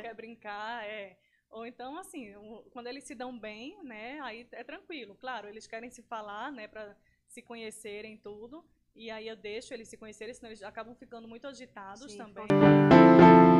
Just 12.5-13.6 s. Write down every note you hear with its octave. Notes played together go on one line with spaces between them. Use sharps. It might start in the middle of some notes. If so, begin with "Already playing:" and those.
Already playing: D3 G3 D4
D3 G3 D4
F3 C4 E4 A4
F3 C4 E4 A4